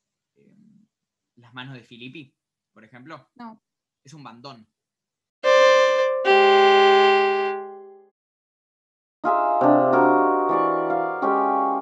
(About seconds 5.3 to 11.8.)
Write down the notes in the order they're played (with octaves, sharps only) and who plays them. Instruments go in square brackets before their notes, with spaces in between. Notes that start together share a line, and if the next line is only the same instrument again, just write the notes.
[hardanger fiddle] C5 D5
G#3 G4
[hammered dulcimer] D#4 F4 G#4 E5
C3 D4
D#4 F#4 A#4 C#5
E3 D5 C#6
F5
G#3 C#4 G4 C#5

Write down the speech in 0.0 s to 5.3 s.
eh, Las manos de Filippi, por ejemplo. No. Es un bandón.